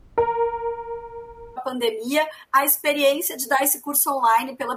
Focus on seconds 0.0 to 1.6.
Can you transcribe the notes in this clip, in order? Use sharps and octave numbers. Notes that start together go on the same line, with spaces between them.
A#4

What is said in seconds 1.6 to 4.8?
pandemia, a experiência de dar esse curso online pela